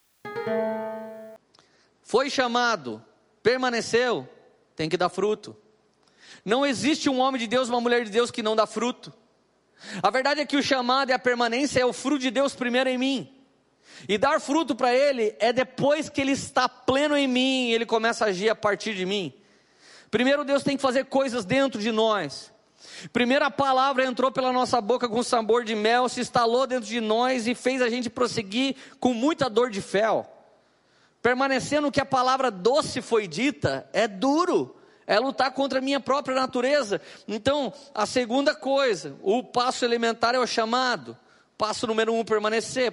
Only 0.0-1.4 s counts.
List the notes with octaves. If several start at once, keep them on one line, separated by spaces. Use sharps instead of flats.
G#4
A#4
A3